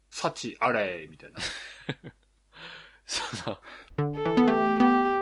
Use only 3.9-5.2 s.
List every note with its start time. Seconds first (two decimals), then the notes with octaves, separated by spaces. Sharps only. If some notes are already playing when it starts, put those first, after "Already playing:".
3.98 D3
4.15 A4
4.26 E3
4.37 B3
4.48 A3 G4
4.80 B3 G4